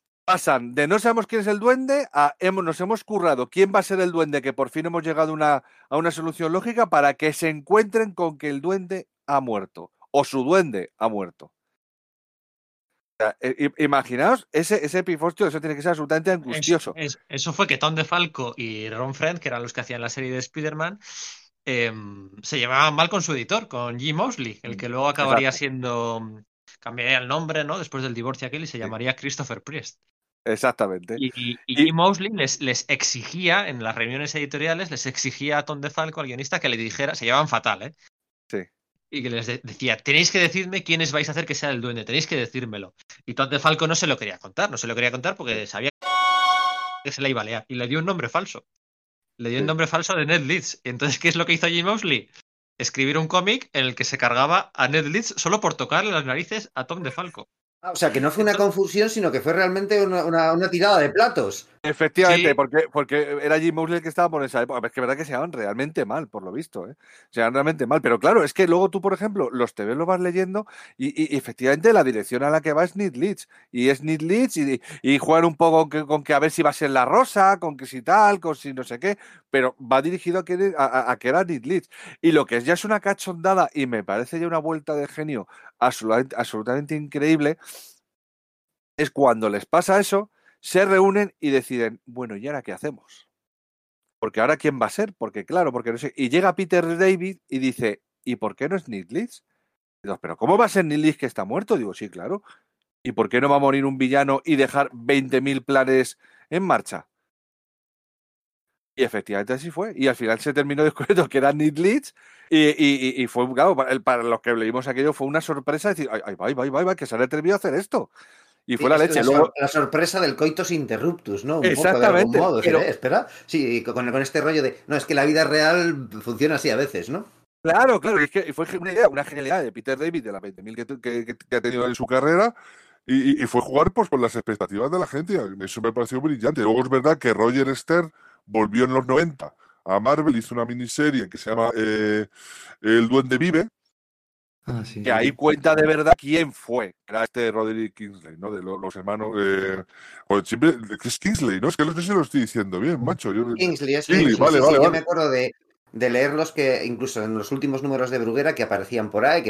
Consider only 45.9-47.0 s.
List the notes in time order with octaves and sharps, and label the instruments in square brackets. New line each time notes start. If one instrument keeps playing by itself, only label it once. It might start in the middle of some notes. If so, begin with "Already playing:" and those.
[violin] F#5 C#6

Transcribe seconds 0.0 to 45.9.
pasan de no sabemos quién es el duende a hemos, nos hemos currado quién va a ser el duende, que por fin hemos llegado una, a una solución lógica para que se encuentren con que el duende ha muerto o su duende ha muerto. Sea, i- imaginaos ese, ese pifostio, eso tiene que ser absolutamente angustioso. Es- es- eso fue que Tom DeFalco y Ron Friend, que eran los que hacían la serie de Spider-Man, em, se llevaban mal con su editor, con Jim Mosley, el que luego acabaría Exacto. siendo. Cambiaría el nombre, ¿no? Después del divorcio aquel y se llamaría Christopher Priest. Exactamente. Y, y, y Y- Jim Mosley les, les exigía, en las reuniones editoriales, les exigía a Tom DeFalco, al guionista, que le dijera, se llevaban fatal, ¿eh? Y que les de- decía, tenéis que decirme quiénes vais a hacer que sea el duende, tenéis que decírmelo. Y Tom DeFalco no se lo quería contar, no se lo quería contar porque sabía